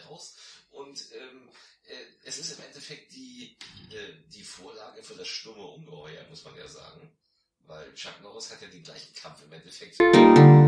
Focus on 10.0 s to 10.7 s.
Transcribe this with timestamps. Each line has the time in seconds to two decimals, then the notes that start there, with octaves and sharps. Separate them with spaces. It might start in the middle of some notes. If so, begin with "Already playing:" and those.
Already playing: F4 A4
10.13 G3 A#3 D#4
10.36 D3